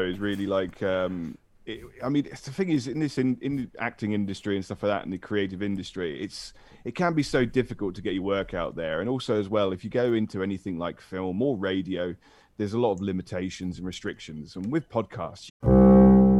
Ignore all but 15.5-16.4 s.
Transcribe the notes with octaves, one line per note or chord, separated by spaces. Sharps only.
C2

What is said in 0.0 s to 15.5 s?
is really like. um it, I mean, the thing is, in this in, in the acting industry and stuff like that, in the creative industry, it's it can be so difficult to get your work out there, and also as well, if you go into anything like film or radio, there's a lot of limitations and restrictions. And with podcasts,